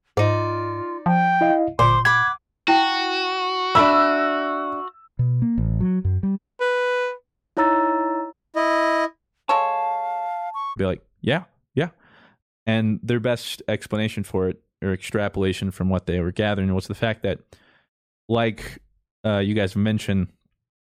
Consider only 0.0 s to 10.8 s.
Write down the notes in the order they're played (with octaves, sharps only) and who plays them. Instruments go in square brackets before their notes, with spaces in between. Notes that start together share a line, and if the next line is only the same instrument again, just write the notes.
[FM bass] G#2 [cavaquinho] D#4 D5 [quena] F4
[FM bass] F3 [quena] G5
[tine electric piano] E4 D#5 F5
[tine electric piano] G1 D6 [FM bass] A#2 [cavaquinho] C5 [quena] C6
[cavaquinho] F#5 B5 [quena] D6 [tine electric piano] G#6
[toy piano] E4 G5 [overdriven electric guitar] F#4
[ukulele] D4 E5 B5 [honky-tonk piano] E6
[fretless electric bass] B2
A#3
A1
F#3
F#2
G3
[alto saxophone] B4
[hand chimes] D#4 E4 C#5 A#5 E6 A6
[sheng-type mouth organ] E4 D#5
[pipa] G#3 A4 C#5 [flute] F5 [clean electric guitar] A5
[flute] C#6